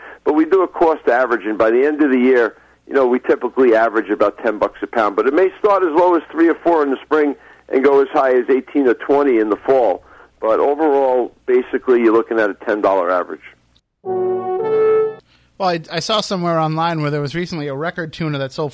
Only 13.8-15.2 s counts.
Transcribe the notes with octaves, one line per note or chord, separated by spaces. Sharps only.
A#2 F#3 F#4
C3 D#3 F#3 A4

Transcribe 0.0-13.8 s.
but we do a cost average and by the end of the year you know we typically average about ten bucks a pound but it may start as low as three or four in the spring and go as high as eighteen or twenty in the fall but overall basically you're looking at a ten dollar average.